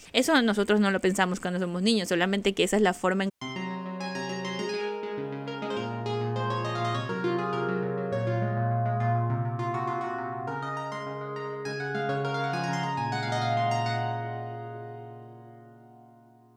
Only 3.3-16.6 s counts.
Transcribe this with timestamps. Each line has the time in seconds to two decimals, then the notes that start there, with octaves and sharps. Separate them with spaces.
3.41 C3 C6
3.56 F#3 A#5
3.70 F#3
3.86 F#3
4.00 F#3 G#5
4.15 C3 A#5
4.29 F#3 A#5
4.44 F#3 C6
4.59 G#3 A#5
4.69 G#5
4.74 G#3
4.79 A#4
4.89 G#3
5.03 G#3
5.17 C#3
5.32 C#3
5.47 C#3 A#4
5.62 G#3 G#4
5.70 C5
5.77 A#2 A#4
5.92 A#2
6.06 A#2 G#4
6.21 A#2
6.36 G#3 C5
6.50 F3 C#5
6.65 F3 D#5
6.75 F5
6.80 A#2 D#5
6.94 C3 C#5
7.09 F#3 A#4
7.24 C3 F4
7.38 F#3 G#4
7.53 C3 A#4
7.68 F#3
7.82 C3
7.97 F#3
8.12 A#2 C#5
8.27 A#2 F4
8.42 G#3
8.57 A#2
8.71 A#2
8.86 G#3
9.00 A#2 F4
9.15 A#2
9.30 C3
9.45 C3
9.59 C3 F4
9.74 C3 F#4
9.87 C3 F4
10.01 C3 F#4
10.18 C3
10.33 C3
10.47 C#3 A#4
10.62 C#3 D#5
10.77 C#3 A#5
10.92 G#3 C6
11.06 C#3
11.21 G#3
11.36 G#3 A#5
11.50 G#3
11.65 C#3 G#5
11.80 C#3 F#5
11.95 G#3 F5
12.09 C#3 C#5
12.24 C#3 A#4
12.34 F5
12.39 C#3 F#5
12.53 F3 G#5
12.64 A#5
12.68 C#3 C6
12.83 G#3 A#5
12.97 A#2 G#5
13.12 G#3 F#5
13.23 F5
13.27 A#2 D#5
13.42 A#2 F5
13.57 G#3 C6
13.71 A#2 A#5
13.86 A#2 F#5